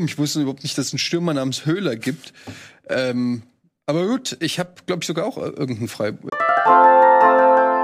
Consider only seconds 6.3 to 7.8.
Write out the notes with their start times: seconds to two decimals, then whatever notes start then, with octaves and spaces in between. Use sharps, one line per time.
6.32 D5
6.40 E5
6.48 F5
6.57 G5
6.65 A3 C4 F4 A5
6.84 A5
7.02 A#5
7.20 A3 C4 F4 A5
7.38 G5
7.57 G5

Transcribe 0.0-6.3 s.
Ich wusste überhaupt nicht, dass es einen Stürmer namens Höhler gibt. Ähm, aber gut, ich habe, glaube ich, sogar auch irgendeinen Freiburg.